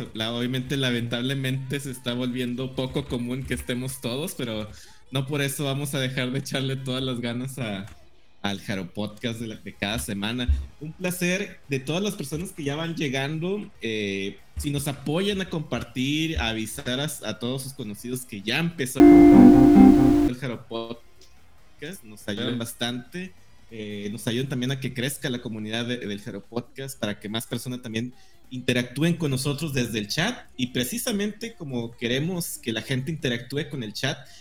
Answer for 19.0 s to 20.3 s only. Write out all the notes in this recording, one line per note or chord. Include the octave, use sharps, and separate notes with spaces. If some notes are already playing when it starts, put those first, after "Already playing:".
Already playing: D4 F4
F2
C3 G3 B3
C3
G3 C4
C3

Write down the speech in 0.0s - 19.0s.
obviamente, lamentablemente se está volviendo poco común que estemos todos, pero no por eso vamos a dejar de echarle todas las ganas a, al Jaro Podcast de, de, cada semana. Un placer de todas las personas que ya van llegando. Eh, si nos apoyan a compartir, a avisar a, todos sus conocidos que ya empezó